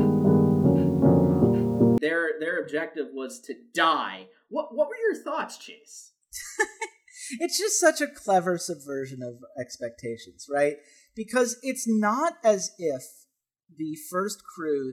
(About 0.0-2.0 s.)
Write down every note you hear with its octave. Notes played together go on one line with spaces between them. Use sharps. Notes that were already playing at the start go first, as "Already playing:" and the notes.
Already playing: G2 D#3 G#3 B3
G2 D#3 G#3 B3
F2 D3 F#3 A#3 C#4
F2 D3 F#3 A#3 C#4
A#2 G3 A#3
A#2 G3 A#3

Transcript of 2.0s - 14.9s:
their their objective was to die what what were your thoughts chase? It's just such a clever subversion of expectations right? Because it's not as if the first crew